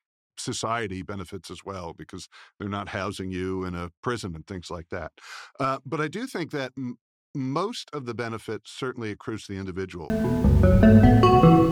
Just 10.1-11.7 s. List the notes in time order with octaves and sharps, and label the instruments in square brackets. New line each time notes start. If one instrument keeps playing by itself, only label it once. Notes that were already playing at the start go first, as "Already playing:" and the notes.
Already playing: [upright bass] E2 [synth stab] A3
[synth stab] B2
[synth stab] C#2 [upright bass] F#2
[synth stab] F#3
[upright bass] G#2
[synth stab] A3
[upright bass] A2 [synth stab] B3
[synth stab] F#4
[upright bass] C#3
[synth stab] E3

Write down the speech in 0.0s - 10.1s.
society benefits as well because they're not housing you in a prison and things like that. Uh, but I do think that most of the benefit certainly accrues to the individual.